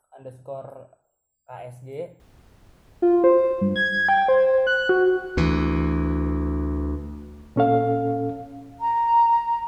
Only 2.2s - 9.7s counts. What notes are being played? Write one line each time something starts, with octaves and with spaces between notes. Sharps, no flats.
F4
C5
G2
G#6
G5
C5
F#6
F#4
D2 E3
A#2 C#4 A4 F5
A#5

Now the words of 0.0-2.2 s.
underscore ksg